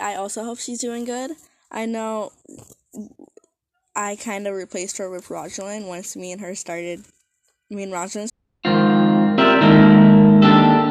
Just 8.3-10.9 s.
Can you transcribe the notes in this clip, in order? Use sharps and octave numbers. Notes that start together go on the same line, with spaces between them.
F2 G#2 D#3 C4 F4
C4 F4 G4 A#4 D5 E5
G#2 D#3 A#3 D#4 E4 A4
D#2 D4 G4 A4